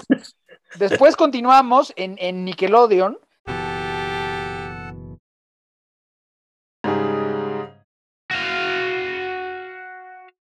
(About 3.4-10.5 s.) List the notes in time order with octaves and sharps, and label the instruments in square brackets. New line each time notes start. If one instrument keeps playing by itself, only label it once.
[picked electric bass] F#1 B2 E3 [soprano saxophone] G4 [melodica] A4 F#5 A5
[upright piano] G#2 C#3 G3 D#4 G#4
[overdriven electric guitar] F#4 F5